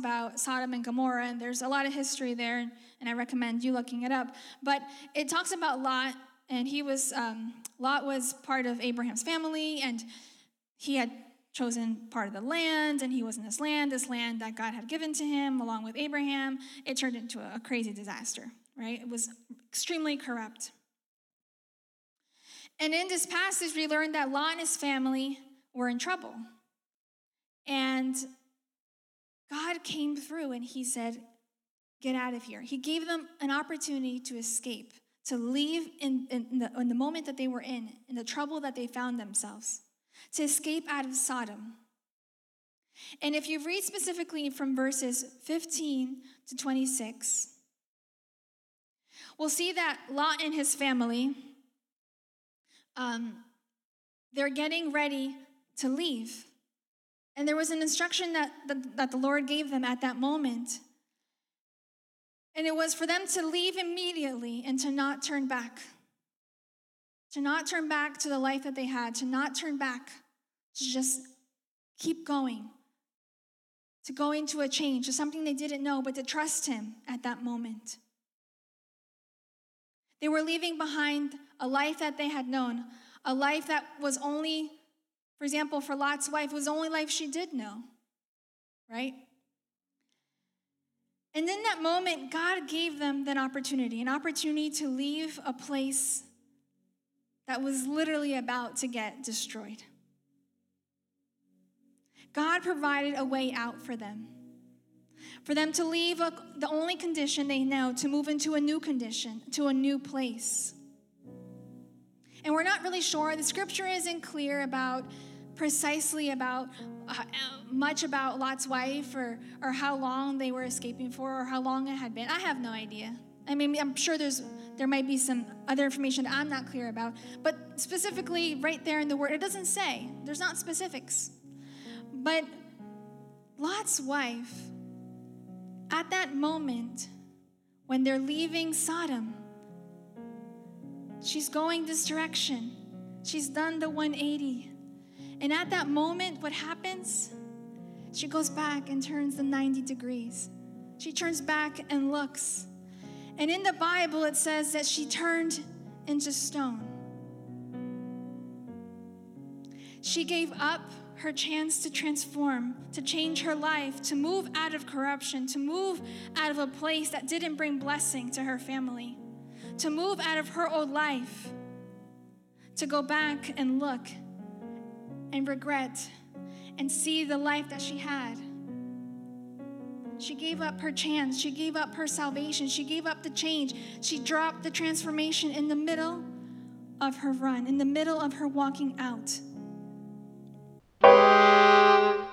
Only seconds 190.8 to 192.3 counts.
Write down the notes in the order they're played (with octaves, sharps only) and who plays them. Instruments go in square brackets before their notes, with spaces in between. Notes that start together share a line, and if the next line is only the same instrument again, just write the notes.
[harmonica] G#3 G4 [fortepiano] B4 C#5 G5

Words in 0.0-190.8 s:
about Sodom and Gomorrah, and there's a lot of history there, and I recommend you looking it up. But it talks about Lot, and he was, um, Lot was part of Abraham's family, and he had chosen part of the land, and he was in this land, this land that God had given to him along with Abraham. It turned into a crazy disaster, right? It was extremely corrupt. And in this passage, we learned that Lot and his family were in trouble. And God came through and he said, get out of here. He gave them an opportunity to escape, to leave in, in, the, in the moment that they were in, in the trouble that they found themselves, to escape out of Sodom. And if you read specifically from verses 15 to 26, we'll see that Lot and his family, um, they're getting ready to leave. And there was an instruction that, that, that the Lord gave them at that moment. And it was for them to leave immediately and to not turn back. To not turn back to the life that they had, to not turn back, to just keep going, to go into a change, to something they didn't know, but to trust Him at that moment. They were leaving behind a life that they had known, a life that was only, for example, for Lot's wife, was the only life she did know, right? And in that moment, God gave them that opportunity an opportunity to leave a place that was literally about to get destroyed. God provided a way out for them. For them to leave a, the only condition they know, to move into a new condition, to a new place. And we're not really sure, the scripture isn't clear about precisely about uh, much about Lot's wife or, or how long they were escaping for or how long it had been. I have no idea. I mean, I'm sure there's there might be some other information that I'm not clear about, but specifically right there in the word, it doesn't say. There's not specifics. But Lot's wife, at that moment when they're leaving Sodom, she's going this direction. She's done the 180. And at that moment, what happens? She goes back and turns the 90 degrees. She turns back and looks. And in the Bible, it says that she turned into stone. She gave up her chance to transform, to change her life, to move out of corruption, to move out of a place that didn't bring blessing to her family, to move out of her old life, to go back and look and regret and see the life that she had. She gave up her chance. She gave up her salvation. She gave up the change. She dropped the transformation in the middle of her run, in the middle of her walking out.